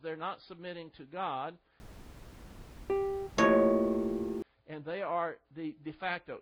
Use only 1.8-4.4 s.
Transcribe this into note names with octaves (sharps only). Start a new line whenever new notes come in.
G4
A3 A#3 E4 F4 G4 C#5 D#5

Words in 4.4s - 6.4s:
And they are the de facto.